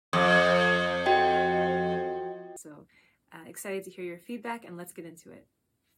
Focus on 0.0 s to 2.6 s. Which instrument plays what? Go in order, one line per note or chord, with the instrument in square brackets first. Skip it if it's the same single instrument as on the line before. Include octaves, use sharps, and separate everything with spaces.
[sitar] F2 [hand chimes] D#6
[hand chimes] F#4 D#5 G5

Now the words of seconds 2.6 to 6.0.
So uh, excited to hear your feedback and let's get into it.